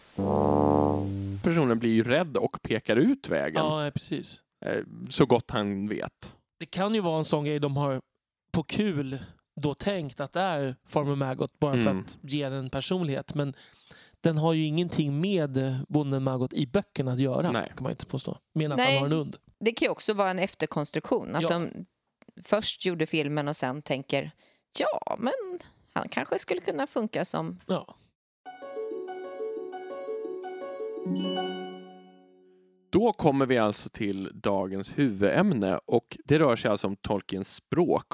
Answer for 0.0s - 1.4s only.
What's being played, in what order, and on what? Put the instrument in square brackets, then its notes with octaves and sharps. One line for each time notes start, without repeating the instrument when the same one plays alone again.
[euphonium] D2 [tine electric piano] G2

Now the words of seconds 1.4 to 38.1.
personen blir ju rädd och pekar ut vägen. Ja, nej, precis. eh, Så gott han vet. Det kan ju vara en sån grej de har på kul då tänkt att det är Farmer Maggot bara för Mm. att ge den en personlighet. Men den har ju ingenting med Bonden Maggot i böckerna att göra. Nej. kan man inte påstå. Men att Nej. han har en hund. Det kan ju också vara en efterkonstruktion. Att Ja. de först gjorde filmen och sen tänker ja, men han kanske skulle kunna funka som... Ja. Då kommer vi alltså till dagens huvudämne och det rör sig alltså om Tolkiens språk.